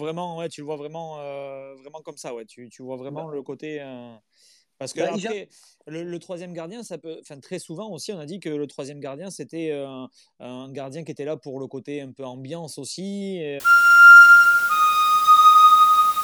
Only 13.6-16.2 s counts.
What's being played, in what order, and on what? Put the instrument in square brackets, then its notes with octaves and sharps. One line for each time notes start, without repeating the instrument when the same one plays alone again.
[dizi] F6
D#6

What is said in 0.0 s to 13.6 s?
vraiment, ouais, tu le vois vraiment, vraiment comme ça, ouais. Tu, tu vois vraiment le côté. Parce que bah, après, le, troisième gardien, ça peut, enfin très souvent aussi, on a dit que le troisième gardien c'était un, gardien qui était là pour le côté un peu ambiance aussi,